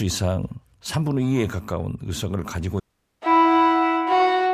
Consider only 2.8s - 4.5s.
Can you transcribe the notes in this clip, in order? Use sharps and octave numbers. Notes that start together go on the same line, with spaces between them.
E4 F#5
F#4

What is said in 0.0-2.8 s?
이상 3분의 2에 가까운 의석을 가지고